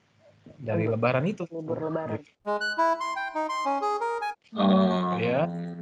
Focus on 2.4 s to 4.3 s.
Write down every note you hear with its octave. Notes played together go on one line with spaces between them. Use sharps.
G#3
F#6
E4
C6
G5
D#4
C6
C#4
G#4
A#4
G#5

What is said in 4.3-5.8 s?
Oh. ya